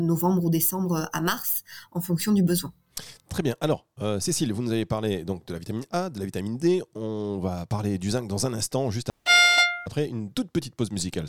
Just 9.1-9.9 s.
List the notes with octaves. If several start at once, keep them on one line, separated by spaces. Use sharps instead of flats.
F5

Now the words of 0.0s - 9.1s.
novembre ou décembre à mars en fonction du besoin. Très bien. Alors, Cécile, vous nous avez parlé donc de la vitamine A, de la vitamine D. On va parler du zinc dans un instant, juste